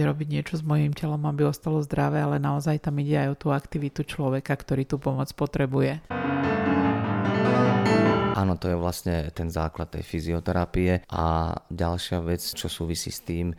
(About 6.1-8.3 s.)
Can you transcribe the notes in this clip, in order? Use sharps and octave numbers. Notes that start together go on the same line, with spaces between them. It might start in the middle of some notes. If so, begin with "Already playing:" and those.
Already playing: F#1 B3
F#2 C#3
G1 A3
F#2 D3
A1
G2 D3
B1 G3
A3
B2 B3
B3
A1 G3
G2 E3 A3
E1 G3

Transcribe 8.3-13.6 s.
Áno, to je vlastne ten základ tej fyzioterapie a ďalšia vec, čo súvisí s tým,